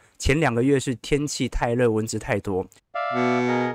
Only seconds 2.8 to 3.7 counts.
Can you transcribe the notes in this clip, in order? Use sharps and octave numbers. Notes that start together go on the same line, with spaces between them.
D5 E5 F5
B2
G#4 A#4 D#5